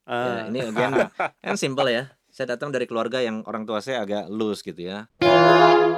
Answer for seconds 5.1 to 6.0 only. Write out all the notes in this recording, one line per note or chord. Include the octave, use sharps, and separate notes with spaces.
E3 F4 C#5
G#4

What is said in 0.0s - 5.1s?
Ah. Ya, ini again kan simple ya. Saya datang dari keluarga yang orang tua saya agak loose gitu ya.